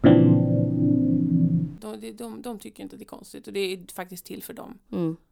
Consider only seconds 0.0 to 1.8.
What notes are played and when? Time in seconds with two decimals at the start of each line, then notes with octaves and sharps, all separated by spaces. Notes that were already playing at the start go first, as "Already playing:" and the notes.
0.04 A#2 C#3 E3 F3 C4 D4